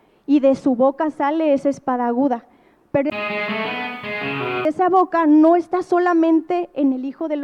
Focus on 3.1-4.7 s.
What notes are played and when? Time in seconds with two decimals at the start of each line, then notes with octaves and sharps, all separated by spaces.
3.12 G#3
3.30 G#3
3.49 A3
3.66 B3
4.04 G#3
4.21 C#3
4.40 B2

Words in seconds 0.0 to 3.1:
y de su boca sale esa espada aguda. Pero